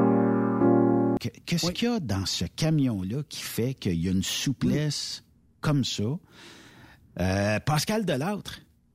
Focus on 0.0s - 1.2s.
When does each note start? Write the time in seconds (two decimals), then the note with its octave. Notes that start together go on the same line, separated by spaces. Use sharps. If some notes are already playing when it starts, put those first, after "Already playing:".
Already playing: A#2 G3 C#4 F4
0.61 A#2 G3 C#4 F4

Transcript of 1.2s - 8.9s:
Que- Qu'est-ce Oui. qu'il y a dans ce camion-là qui fait qu'il y a une souplesse comme ça? Euh, Pascal Delattre.